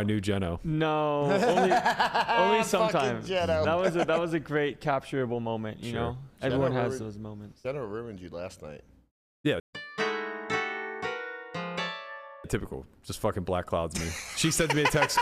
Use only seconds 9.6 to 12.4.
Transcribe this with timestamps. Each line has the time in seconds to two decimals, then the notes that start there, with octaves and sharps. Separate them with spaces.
9.75 D5
9.98 G#3 A3 D#4 E4 F#4 E5
10.50 F#4 G4 A4
11.02 F#4 A#4 B4
11.54 F3 G#3
11.77 C#5 D5 E5 A5